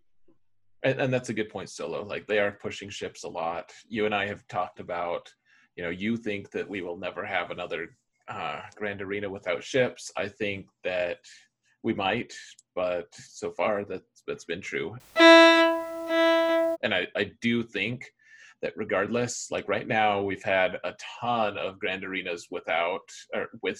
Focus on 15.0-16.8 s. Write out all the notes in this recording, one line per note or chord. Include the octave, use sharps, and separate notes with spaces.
E4
E4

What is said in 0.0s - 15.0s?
and, and that's a good point, Solo. Like they are pushing ships a lot. You and I have talked about, you know, you think that we will never have another uh, Grand Arena without ships. I think that we might, but so far that's that's been true.